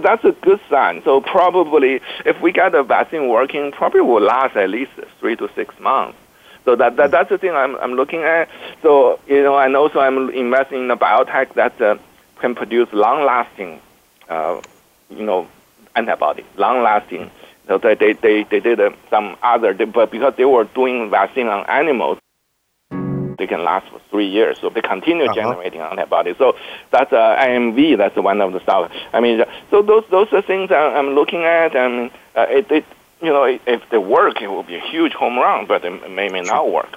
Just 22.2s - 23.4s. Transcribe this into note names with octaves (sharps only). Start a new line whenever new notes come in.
C#2 C#3 F#3 B3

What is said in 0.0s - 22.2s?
that's a good sign. So probably, if we get the vaccine working, probably will last at least three to six months. So that, that that's the thing I'm I'm looking at. So you know, and also I'm investing in a biotech that uh, can produce long-lasting, uh, you know, antibody, long-lasting so they, they, they, they did uh, some other, but because they were doing vaccine on animals,